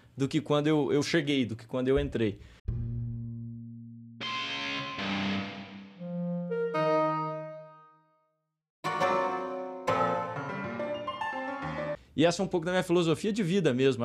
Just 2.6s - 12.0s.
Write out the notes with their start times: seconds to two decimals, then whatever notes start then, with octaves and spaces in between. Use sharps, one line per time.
2.68 A#2
4.21 C#3 C6
4.98 C2 G2
5.98 F3
6.50 A#4
6.74 D#3 D#4
8.84 F4 F#4 A#4 D5 F#5
9.00 F#3 C4 F4 C5 D5
9.87 A#2 F3 C4 A4 F5
10.36 C#3
10.49 G3
10.64 A#2
10.79 D4
10.94 F7
11.07 C6
11.21 A5
11.33 C4
11.47 C#4
11.62 D#2
11.78 D4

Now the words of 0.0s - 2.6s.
do que quando eu, eu cheguei, do que quando eu entrei.